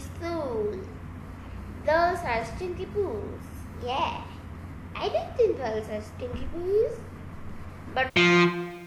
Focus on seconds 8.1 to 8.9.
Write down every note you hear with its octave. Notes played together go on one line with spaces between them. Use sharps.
F3